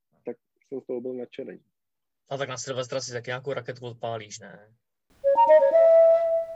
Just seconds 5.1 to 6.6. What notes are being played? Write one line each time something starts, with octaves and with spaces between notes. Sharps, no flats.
C#5
A#5
D#5
C#5
E5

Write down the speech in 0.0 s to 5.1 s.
tak jsem z toho byl nadšený. A tak na Silvestra si tak nějakou raketu odpálíš, ne?